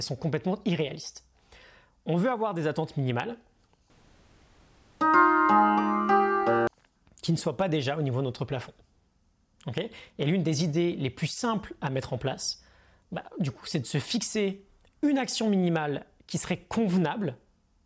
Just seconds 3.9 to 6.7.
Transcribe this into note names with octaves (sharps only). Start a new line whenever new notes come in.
D#4
F4
G#3
D6
G4
A#2